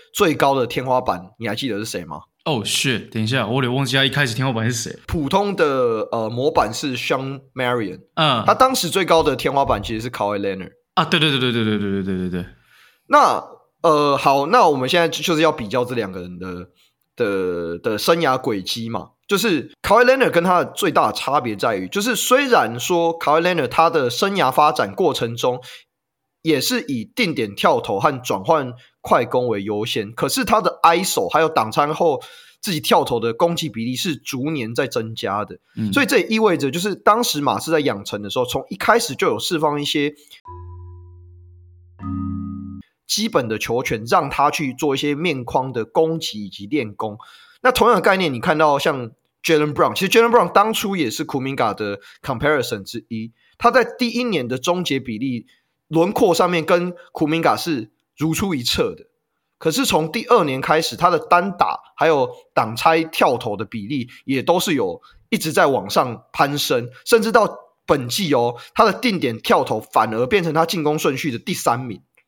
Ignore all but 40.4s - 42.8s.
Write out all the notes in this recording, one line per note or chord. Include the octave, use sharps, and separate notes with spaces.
F2 B5
F#2 F3 G#3 C#4 D#6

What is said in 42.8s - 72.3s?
基本的球权，让他去做一些面框的攻击以及练功。那同样的概念，你看到像 Jalen Brown，其实 Jalen Brown 当初也是 Kuminga 的 comparison 之一，他在第一年的终结比例 轮廓上面跟 Kuminga 是如出一辙的。可是从第二年开始，他的单打还有挡拆跳投的比例也都是有一直在往上攀升，甚至到本季哦，他的定点跳投反而变成他进攻顺序的第三名。